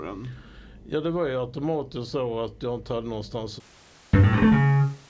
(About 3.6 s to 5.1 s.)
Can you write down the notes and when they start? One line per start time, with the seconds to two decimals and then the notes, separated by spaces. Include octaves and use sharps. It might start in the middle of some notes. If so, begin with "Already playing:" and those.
4.13 G2
4.23 A2
4.32 G2
4.42 A3
4.52 C#3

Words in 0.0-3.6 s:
den? Ja, det var ju automatiskt så att jag inte hade någonstans